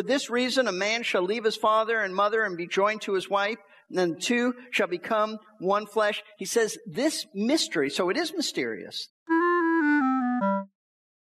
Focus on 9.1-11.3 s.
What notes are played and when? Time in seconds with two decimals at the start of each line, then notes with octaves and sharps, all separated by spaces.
9.30 E4
9.41 F4
9.61 E4
9.81 D4
10.01 C4
10.21 B3
10.41 G3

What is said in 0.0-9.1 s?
this reason, a man shall leave his father and mother and be joined to his wife, then two shall become one flesh. He says, this mystery, so it is mysterious.